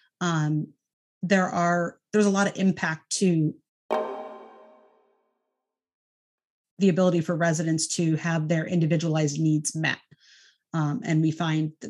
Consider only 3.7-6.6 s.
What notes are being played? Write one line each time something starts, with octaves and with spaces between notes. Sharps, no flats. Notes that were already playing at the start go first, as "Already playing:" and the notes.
C4 A4 D#5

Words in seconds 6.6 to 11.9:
the ability for residents to have their individualized needs met. Um, and we find